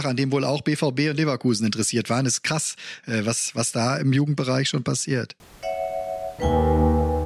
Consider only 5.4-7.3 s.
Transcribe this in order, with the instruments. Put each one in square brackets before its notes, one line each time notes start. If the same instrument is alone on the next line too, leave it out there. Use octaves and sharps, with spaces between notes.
[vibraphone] C#5 E5 F#5
[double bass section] D#2 [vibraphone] B4 G5 G#5